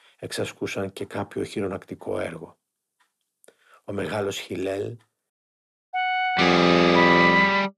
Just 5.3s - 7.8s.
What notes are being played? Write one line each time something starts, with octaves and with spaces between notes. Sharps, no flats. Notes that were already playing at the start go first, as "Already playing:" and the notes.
F#5
F2 G3 G#4
B5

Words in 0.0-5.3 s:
εξασκούσαν και κάποιο χειρονακτικό έργο. Ο μεγάλος Χιλέλ